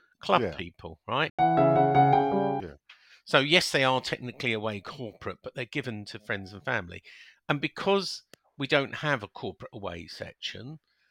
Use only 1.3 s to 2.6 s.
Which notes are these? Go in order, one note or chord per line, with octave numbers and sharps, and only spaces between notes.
E3 F#5
C#3 E5
C#3 F#5
C#3 F#5
C#3 G5
G3